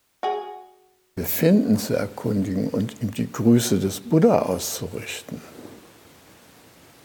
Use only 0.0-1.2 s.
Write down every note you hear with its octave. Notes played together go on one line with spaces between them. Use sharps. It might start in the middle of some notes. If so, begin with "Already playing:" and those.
F#4 G#4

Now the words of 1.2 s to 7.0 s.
Befinden zu erkundigen und ihm die Grüße des Buddha auszurichten.